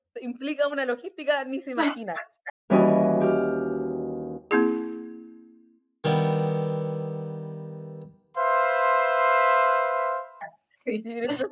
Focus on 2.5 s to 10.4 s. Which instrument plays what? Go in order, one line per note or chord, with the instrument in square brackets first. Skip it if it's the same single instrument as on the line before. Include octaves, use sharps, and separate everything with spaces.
[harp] D#2 E3 G3 C#4 F#4 D#5
F#4 G4 F6
[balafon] A#3 C4 E4 G#4
[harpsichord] D#3 G3 B3 E4
[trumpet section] B4 C5 E5 F5 C6